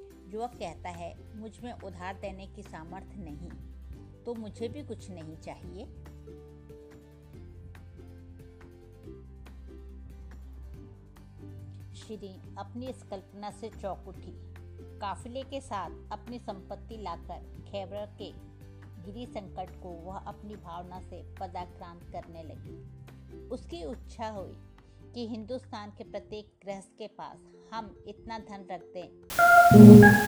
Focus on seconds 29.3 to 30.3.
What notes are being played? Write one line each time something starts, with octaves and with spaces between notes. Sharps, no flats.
F5
A#2 G#3
G#5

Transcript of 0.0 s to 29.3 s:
युवक कहता है, मुझमें उधार देने की सामर्थ्य नहीं तो मुझे भी कुछ नहीं चाहिए। श्री अपनी इस कल्पना से चौक उठी। काफिले के साथ अपनी संपत्ति लाकर खैबर के गिरी संकट को वह अपनी भावना से पदाक्रांत करने लगी। उसकी इच्छा हुई कि हिंदुस्तान के प्रत्येक गृहस्थ के पास हम इतना धन रख दें